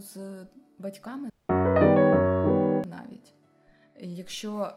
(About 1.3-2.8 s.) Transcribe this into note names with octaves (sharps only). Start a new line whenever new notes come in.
F#2 F#4
B4
D#5
D#3 G3 B3 D5
C#5
F#2
D#3 G3 B3